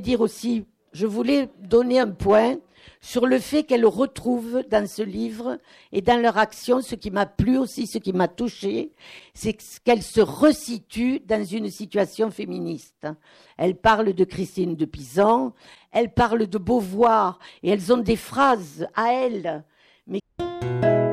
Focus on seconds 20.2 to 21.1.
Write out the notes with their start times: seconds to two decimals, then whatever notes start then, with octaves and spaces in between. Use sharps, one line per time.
20.40 F4
20.62 B2
20.82 G#3 E4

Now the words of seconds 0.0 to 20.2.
dire aussi, je voulais donner un point sur le fait qu'elle retrouve dans ce livre et dans leur action ce qui m'a plu aussi, ce qui m'a touché, c'est qu'elle se resitue dans une situation féministe. Elle parle de Christine de Pisan, elle parle de Beauvoir et elles ont des phrases à elle mais